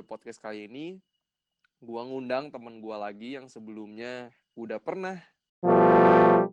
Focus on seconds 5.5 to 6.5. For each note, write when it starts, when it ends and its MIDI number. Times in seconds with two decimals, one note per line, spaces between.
5.65 6.41 47
5.65 6.41 53
5.65 6.41 55
5.65 6.41 57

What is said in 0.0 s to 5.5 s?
podcast kali ini gua ngundang temen gua lagi yang sebelumnya udah pernah